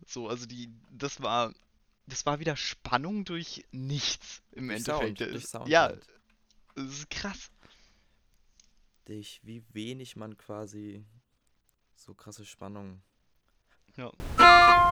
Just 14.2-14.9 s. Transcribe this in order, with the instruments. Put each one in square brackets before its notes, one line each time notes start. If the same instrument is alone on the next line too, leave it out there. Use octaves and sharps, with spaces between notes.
[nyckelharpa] F4 [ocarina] E6
[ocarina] D6
D6
C6